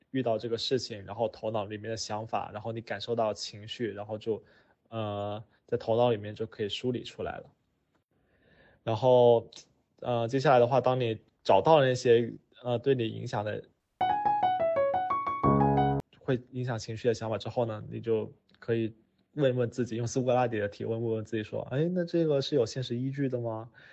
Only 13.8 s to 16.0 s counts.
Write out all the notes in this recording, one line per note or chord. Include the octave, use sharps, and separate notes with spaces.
F#5
G#5
G#5
F#5
E5
C#5
F#5
C#6
C#6
C#2 C#3 G#3 C#6
G#5
F#5